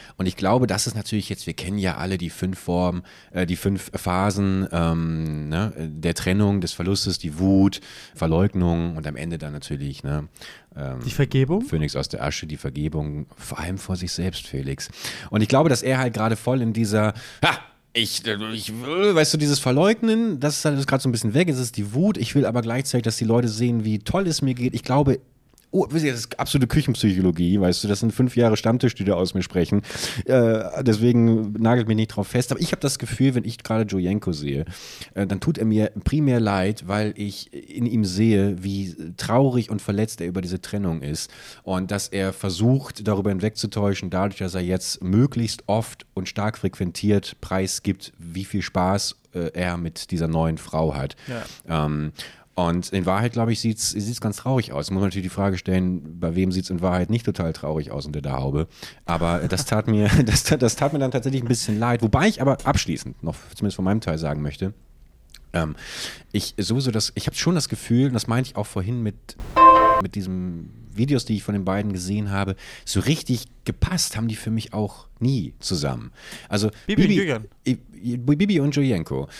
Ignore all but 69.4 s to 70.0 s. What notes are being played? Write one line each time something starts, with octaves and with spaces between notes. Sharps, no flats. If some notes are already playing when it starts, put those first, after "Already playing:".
E3 C5
A3 C4